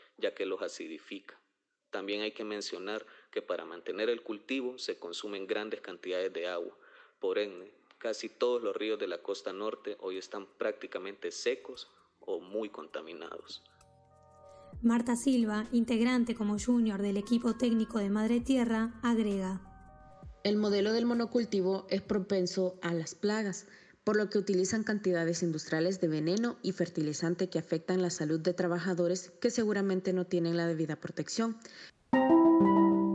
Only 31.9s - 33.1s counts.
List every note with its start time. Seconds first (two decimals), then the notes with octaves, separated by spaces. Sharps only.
32.13 C4 A#5
32.30 E4
32.45 E4
32.60 G3 B5
32.76 E4 A#5
32.92 G3